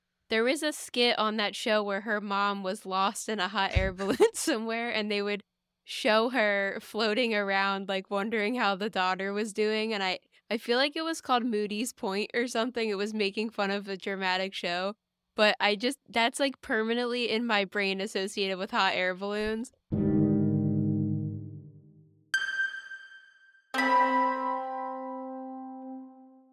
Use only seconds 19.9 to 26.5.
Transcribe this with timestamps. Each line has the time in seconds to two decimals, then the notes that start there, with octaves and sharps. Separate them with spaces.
19.92 G#2 D3 D#3 G3
22.34 G6
23.74 C4 B5